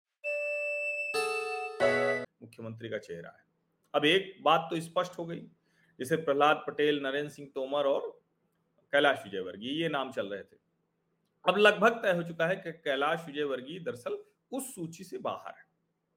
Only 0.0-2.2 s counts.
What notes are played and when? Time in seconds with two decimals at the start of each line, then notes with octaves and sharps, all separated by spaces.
0.24 D5 E7
1.14 G#4 A4 F#5 A5
1.80 B2 F#4 G#4 C#5 E5 B6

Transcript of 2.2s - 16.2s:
मुख्यमंत्री का चेहरा है? अब एक बात तो स्पष्ट हो गई, जैसे प्रहलाद पटेल, नरेंद्र सिंह तोमर और कैलाश विजयवर्गीय, ये नाम चल रहे थे। अब लगभग तय हो चुका है कि कैलाश विजयवर्गीय दरअसल उस सूची से बाहर है।